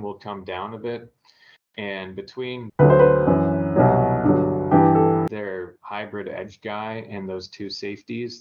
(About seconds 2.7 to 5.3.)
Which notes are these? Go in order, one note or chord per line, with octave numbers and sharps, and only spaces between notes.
D2 D3 F#3 B4
C5
B4
F#2 E3
C2 B2 F#3
G2 D3 F#3
G2 E3 G4
A4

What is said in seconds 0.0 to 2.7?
will come down a bit. And between